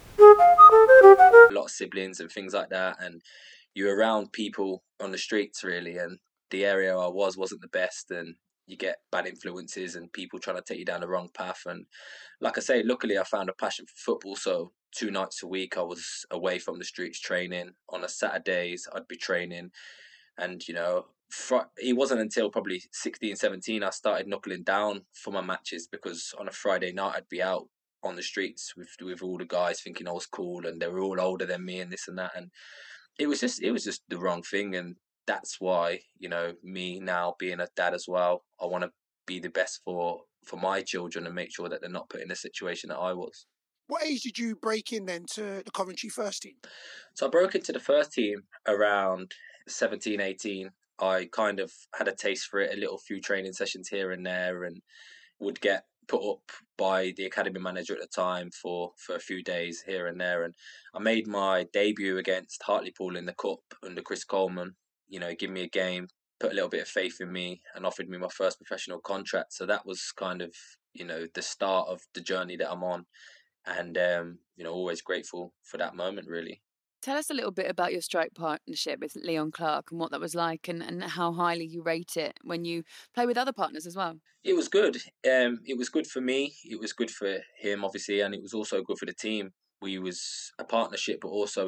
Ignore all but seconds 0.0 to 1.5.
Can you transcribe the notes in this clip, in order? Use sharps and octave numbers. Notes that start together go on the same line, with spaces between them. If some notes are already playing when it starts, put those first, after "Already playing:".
G#4
F5
D#6
A4
C5
G4
F#5
A#4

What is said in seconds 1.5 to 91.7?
a lot of siblings and things like that, and you're around people on the streets really, and the area I was wasn't the best, and you get bad influences and people trying to take you down the wrong path. And like I say, luckily I found a passion for football. So two nights a week I was away from the streets training. On a Saturdays I'd be training, and you know. it wasn't until probably 16, 17 I started knuckling down for my matches because on a Friday night I'd be out on the streets with with all the guys thinking I was cool and they were all older than me and this and that and it was just it was just the wrong thing and that's why you know me now being a dad as well i want to be the best for for my children and make sure that they're not put in a situation that i was. What age did you break in then to the coventry first team? So i broke into the first team around 17 18 i kind of had a taste for it a little few training sessions here and there and would get put up by the academy manager at the time for for a few days here and there. And I made my debut against Hartlepool in the cup under Chris Coleman you know, give me a game, put a little bit of faith in me, and offered me my first professional contract. So that was kind of, you know, the start of the journey that I'm on. And, um, you know, always grateful for that moment, really. Tell us a little bit about your strike partnership with Leon Clarke and what that was like and, and how highly you rate it when you play with other partners as well. It was good. Um, it was good for me. It was good for him, obviously, and it was also good for the team. We was a partnership, but also